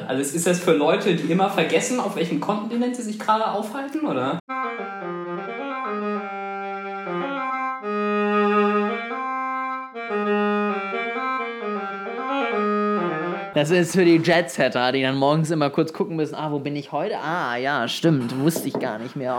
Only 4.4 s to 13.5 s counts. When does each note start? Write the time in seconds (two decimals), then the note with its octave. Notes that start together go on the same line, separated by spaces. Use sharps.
4.49 C4
4.64 A#3
4.79 G3
5.02 F3
5.25 F3
5.36 G3
5.47 A#3
5.59 C#4
5.70 C4
5.86 G#3
6.01 G#3
6.16 G3
7.06 F3
7.22 C#4
7.37 C4
7.52 C4
7.83 G#3
8.89 A#3
9.11 C4
9.94 A#3
10.10 G#3
10.25 G#3
10.70 G3
10.93 A#3
11.06 A#3
11.16 C4
11.39 A#3
11.61 G#3
11.76 G3
11.92 G3
12.07 A#3
12.18 C4
12.29 C#4
12.41 A#3
12.52 G#3
12.98 F3
13.09 D#3
13.21 F3
13.32 G3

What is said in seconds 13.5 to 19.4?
Das ist für die Jetsetter, die dann morgens immer kurz gucken müssen, ah, wo bin ich heute? Ah, ja, stimmt, wusste ich gar nicht mehr.